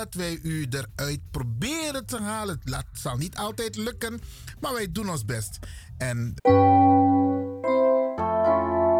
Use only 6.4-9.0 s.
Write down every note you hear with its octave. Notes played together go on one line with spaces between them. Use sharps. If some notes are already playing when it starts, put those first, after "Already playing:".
G2 C#4 B4 G5
C4 E4 C5
F2 A3 A4
C#4 E4 F4